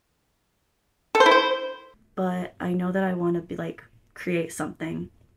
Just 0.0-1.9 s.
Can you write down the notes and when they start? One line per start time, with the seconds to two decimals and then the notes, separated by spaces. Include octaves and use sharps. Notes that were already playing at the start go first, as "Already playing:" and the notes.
1.15 A4
1.20 C5
1.26 E4
1.31 C5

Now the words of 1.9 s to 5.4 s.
but I know that I want to be like create something.